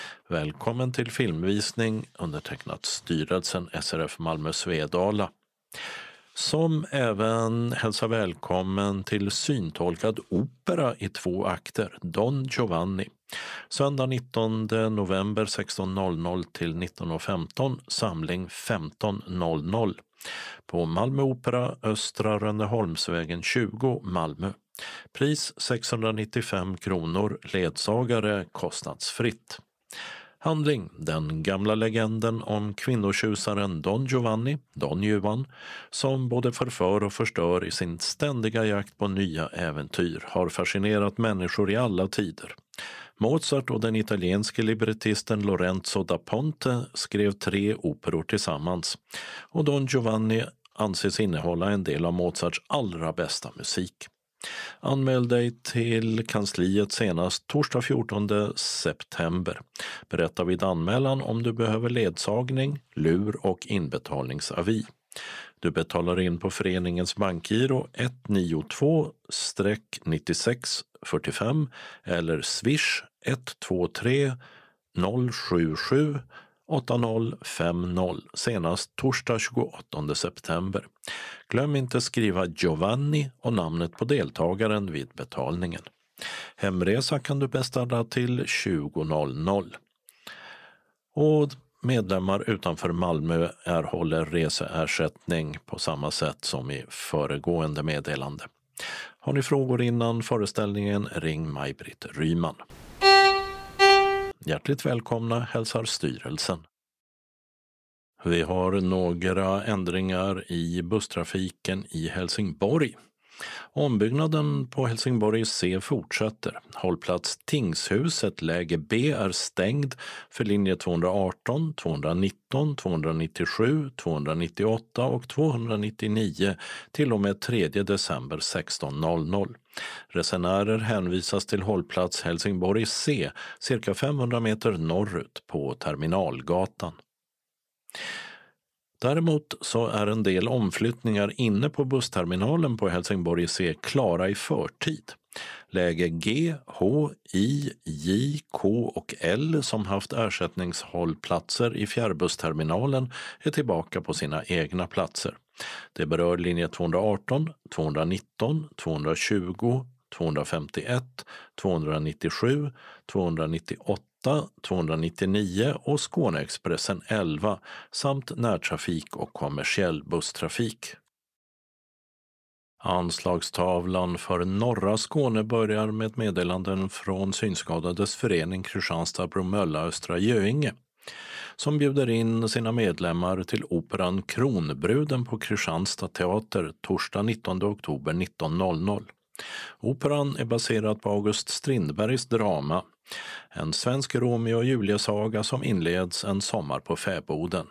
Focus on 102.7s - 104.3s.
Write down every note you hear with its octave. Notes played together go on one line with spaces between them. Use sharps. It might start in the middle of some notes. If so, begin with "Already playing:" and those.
G4
G4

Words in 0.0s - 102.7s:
Välkommen till filmvisning undertecknat styrelsen SRF Malmö Svedala som även hälsar välkommen till syntolkad opera i två akter, Don Giovanni. Söndag 19 november 16.00 till 19.15, samling 15.00 på Malmö Opera, Östra Rönneholmsvägen 20, Malmö. Pris 695 kronor, ledsagare kostnadsfritt. Handling Den gamla legenden om kvinnotjusaren Don Giovanni, Don Juan, som både förför och förstör i sin ständiga jakt på nya äventyr, har fascinerat människor i alla tider. Mozart och den italienske librettisten Lorenzo da Ponte skrev tre operor tillsammans och Don Giovanni anses innehålla en del av Mozarts allra bästa musik. Anmäl dig till kansliet senast torsdag 14 september. Berätta vid anmälan om du behöver ledsagning, lur och inbetalningsavi. Du betalar in på föreningens bankgiro 192-96 45 eller swish 123 077 8050 senast torsdag 28 september. Glöm inte skriva Giovanni och namnet på deltagaren vid betalningen. Hemresa kan du beställa till 20.00. Och medlemmar utanför Malmö erhåller reseersättning på samma sätt som i föregående meddelande. Har ni frågor innan föreställningen, ring Maj-Britt Ryman.